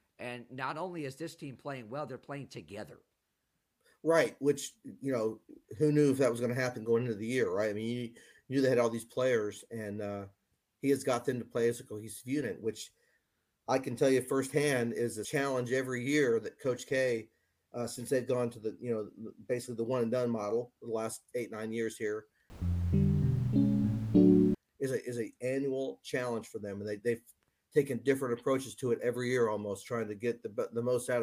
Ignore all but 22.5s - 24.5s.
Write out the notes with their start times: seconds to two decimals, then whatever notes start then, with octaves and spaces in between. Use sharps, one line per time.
22.62 F2
22.93 D3 G3
23.22 B2
23.53 G#3 C#4
23.84 A2
24.14 F#3 A3 D4 F#4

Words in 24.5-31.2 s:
is a is a annual challenge for them, and they they've taken different approaches to it every year, almost trying to get the the most out